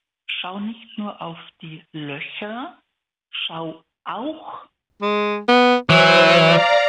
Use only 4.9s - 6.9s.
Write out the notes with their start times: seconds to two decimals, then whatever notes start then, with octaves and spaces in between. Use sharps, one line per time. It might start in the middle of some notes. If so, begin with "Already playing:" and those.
5.02 G#3
5.48 B3
5.90 E3 F#3 C5
6.42 D5 F5 A#5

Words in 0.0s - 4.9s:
schau nicht nur auf die Löcher schau auch